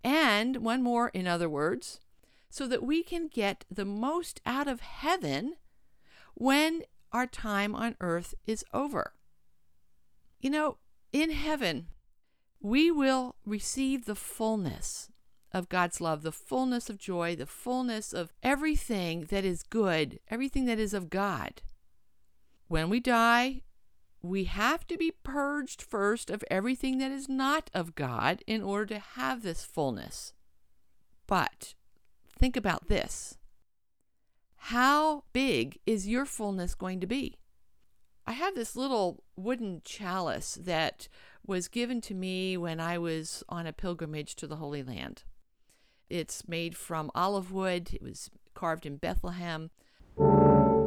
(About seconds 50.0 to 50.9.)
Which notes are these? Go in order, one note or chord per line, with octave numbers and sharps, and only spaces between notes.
D2 C#3 G3 A4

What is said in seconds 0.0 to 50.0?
And one more, in other words, so that we can get the most out of heaven when our time on earth is over. You know, in heaven, we will receive the fullness of God's love, the fullness of joy, the fullness of everything that is good, everything that is of God. When we die, we have to be purged first of everything that is not of God in order to have this fullness. But Think about this. How big is your fullness going to be? I have this little wooden chalice that was given to me when I was on a pilgrimage to the Holy Land. It's made from olive wood, it was carved in Bethlehem.